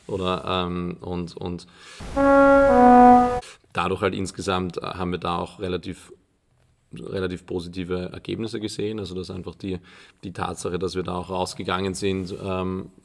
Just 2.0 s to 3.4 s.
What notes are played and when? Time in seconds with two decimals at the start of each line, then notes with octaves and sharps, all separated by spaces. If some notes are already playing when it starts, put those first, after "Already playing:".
2.16 C#4
2.68 B3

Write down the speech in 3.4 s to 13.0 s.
dadurch halt insgesamt äh, haben wir da auch relativ relativ positive Ergebnisse gesehen. Also dass einfach die, die Tatsache, dass wir da auch rausgegangen sind, ähm,